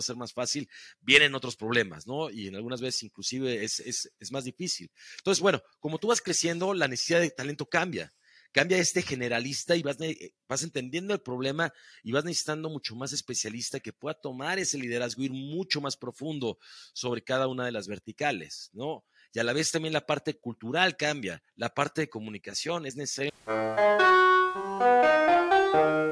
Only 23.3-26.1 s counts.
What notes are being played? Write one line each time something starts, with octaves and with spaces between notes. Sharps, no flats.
A2
G#3
F#4
G3
B3
D#4
F4
G4
D#3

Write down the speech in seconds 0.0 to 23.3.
ser más fácil, vienen otros problemas, ¿no? Y en algunas veces inclusive es, es, es más difícil. Entonces, bueno, como tú vas creciendo, la necesidad de talento cambia cambia este generalista y vas, vas entendiendo el problema y vas necesitando mucho más especialista que pueda tomar ese liderazgo, ir mucho más profundo sobre cada una de las verticales, ¿no? Y a la vez también la parte cultural cambia, la parte de comunicación, es necesario